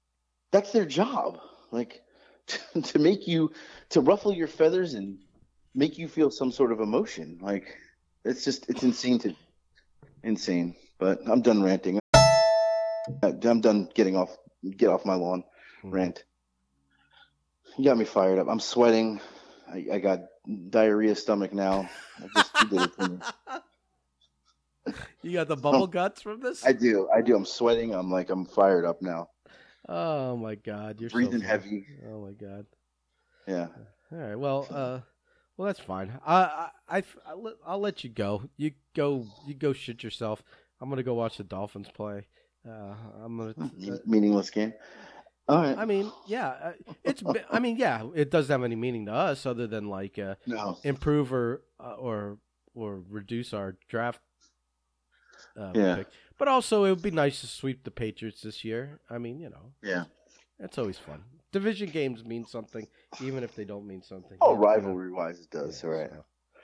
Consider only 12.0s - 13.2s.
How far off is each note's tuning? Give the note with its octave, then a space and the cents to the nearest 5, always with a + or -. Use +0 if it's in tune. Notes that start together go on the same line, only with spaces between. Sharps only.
E5 +0 A5 +0